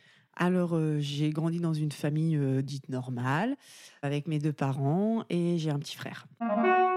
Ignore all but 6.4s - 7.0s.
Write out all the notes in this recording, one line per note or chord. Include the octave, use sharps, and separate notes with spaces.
A#3
G#3
A#3
F#4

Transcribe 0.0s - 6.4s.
Alors, j'ai grandi dans une famille dite normale, avec mes deux parents, et j'ai un petit frère.